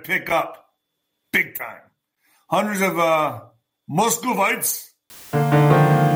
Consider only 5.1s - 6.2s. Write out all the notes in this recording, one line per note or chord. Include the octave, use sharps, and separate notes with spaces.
D3 A#3
D3 D#4
D#3 F3
A#3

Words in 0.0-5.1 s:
pick up big time. Hundreds of uh, Muscovites,